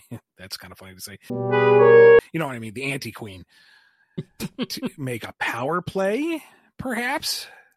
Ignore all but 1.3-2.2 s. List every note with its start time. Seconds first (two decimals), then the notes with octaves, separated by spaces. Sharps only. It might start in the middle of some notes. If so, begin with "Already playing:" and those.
Already playing: B2 G3
1.49 G#4 B4
1.78 A#4 C#5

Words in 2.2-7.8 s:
You know what I mean? The Anti Queen. to make a power play, perhaps?